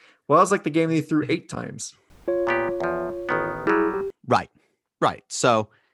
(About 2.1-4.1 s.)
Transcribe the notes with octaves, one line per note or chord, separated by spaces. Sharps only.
F4 C#5
A#2 B3 G4
E2 F3
A1 D#3 B3
F#3 G3 E4 G#4
G4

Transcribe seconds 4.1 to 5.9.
right, right. So